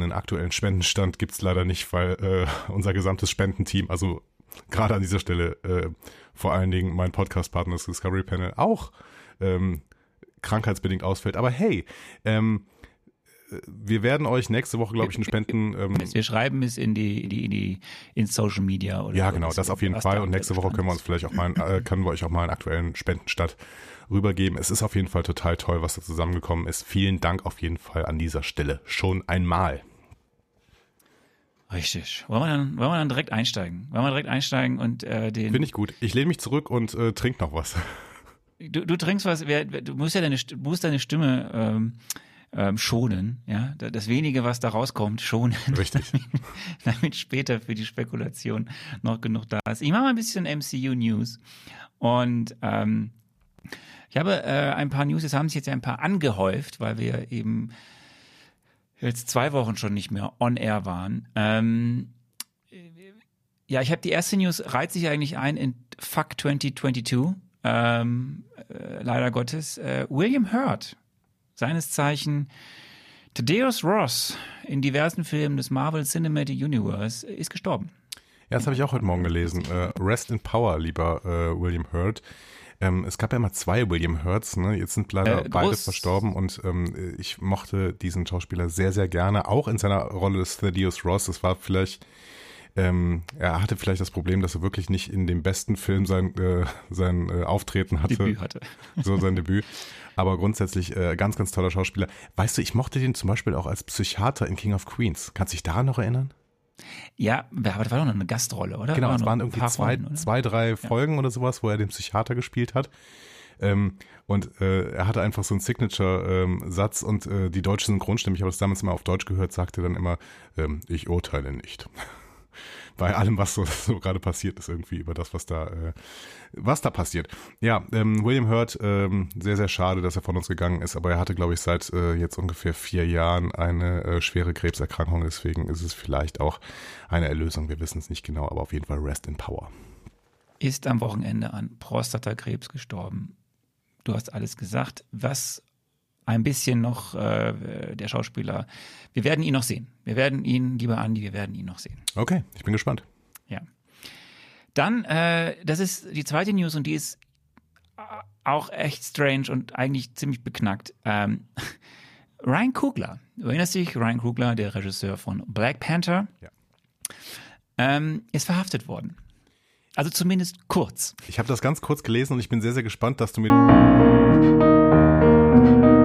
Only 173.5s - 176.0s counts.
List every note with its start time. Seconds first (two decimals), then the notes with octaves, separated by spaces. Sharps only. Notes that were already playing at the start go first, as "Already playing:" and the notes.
Already playing: A#2 C#4
173.69 B1
173.99 A#3
174.30 D#3
174.60 D#4
174.92 D#2
175.21 A#3
175.52 B2
175.83 D#4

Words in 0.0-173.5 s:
Einen aktuellen Spendenstand gibt's leider nicht, weil äh, unser gesamtes Spendenteam, also gerade an dieser Stelle äh, vor allen Dingen mein Podcast-Partner, das Discovery Panel, auch ähm, krankheitsbedingt ausfällt. Aber hey, ähm, wir werden euch nächste Woche, glaube ich, einen Spenden. Ähm, wir schreiben es in die, in die, in die, in Social Media oder. Ja, genau, das auf jeden Fall. Und nächste Woche können wir uns vielleicht auch mal, äh, können wir euch auch mal einen aktuellen Spendenstadt rübergeben. Es ist auf jeden Fall total toll, was da zusammengekommen ist. Vielen Dank auf jeden Fall an dieser Stelle schon einmal. Richtig. Wollen wir dann, wollen wir dann direkt einsteigen? Wollen wir direkt einsteigen und äh, den. Finde ich gut. Ich lehne mich zurück und äh, trink noch was. Du, du trinkst was, du musst ja deine, musst deine Stimme ähm, ähm, schonen, ja, das wenige, was da rauskommt, schonen. Richtig. damit, damit später für die Spekulation noch genug da ist. Ich mache mal ein bisschen MCU News und ähm, ich habe äh, ein paar News, es haben sich jetzt ja ein paar angehäuft, weil wir eben jetzt zwei Wochen schon nicht mehr on air waren. Ähm, ja, ich habe die erste News, reiht sich eigentlich ein in Fuck 2022. Ähm, äh, leider Gottes. Äh, William Hurt, seines Zeichen Thaddeus Ross in diversen Filmen des Marvel Cinematic Universe, ist gestorben. Ja, das habe ich auch heute Morgen gelesen. Äh, Rest in Power, lieber äh, William Hurt. Ähm, es gab ja immer zwei William Hurts, ne? Jetzt sind leider äh, beide verstorben und ähm, ich mochte diesen Schauspieler sehr, sehr gerne, auch in seiner Rolle des Thaddeus Ross. Das war vielleicht ähm, er hatte vielleicht das Problem, dass er wirklich nicht in dem besten Film sein, äh, sein äh, Auftreten hatte. Debüt hatte. so sein Debüt. Aber grundsätzlich äh, ganz, ganz toller Schauspieler. Weißt du, ich mochte den zum Beispiel auch als Psychiater in King of Queens. Kannst du dich daran noch erinnern? Ja, aber das war doch noch eine Gastrolle, oder? Genau, war es waren irgendwie zwei, Folgen, zwei, drei Folgen ja. oder sowas, wo er den Psychiater gespielt hat. Ähm, und äh, er hatte einfach so einen Signature-Satz ähm, und äh, die deutsche Synchronstimme, ich habe das damals mal auf Deutsch gehört, sagte dann immer, ähm, ich urteile nicht bei allem, was so, so gerade passiert ist, irgendwie über das, was da, äh, was da passiert. Ja, ähm, William Hurt, ähm, sehr, sehr schade, dass er von uns gegangen ist, aber er hatte, glaube ich, seit äh, jetzt ungefähr vier Jahren eine äh, schwere Krebserkrankung, deswegen ist es vielleicht auch eine Erlösung. Wir wissen es nicht genau, aber auf jeden Fall Rest in Power. Ist am Wochenende an Prostatakrebs gestorben. Du hast alles gesagt. Was ein bisschen noch äh, der Schauspieler. Wir werden ihn noch sehen. Wir werden ihn, lieber Andi, wir werden ihn noch sehen. Okay, ich bin gespannt. Ja. Dann, äh, das ist die zweite News und die ist auch echt strange und eigentlich ziemlich beknackt. Ähm, Ryan Kugler, du erinnerst dich, Ryan Kugler, der Regisseur von Black Panther, ja. ähm, ist verhaftet worden. Also zumindest kurz. Ich habe das ganz kurz gelesen und ich bin sehr, sehr gespannt, dass du mir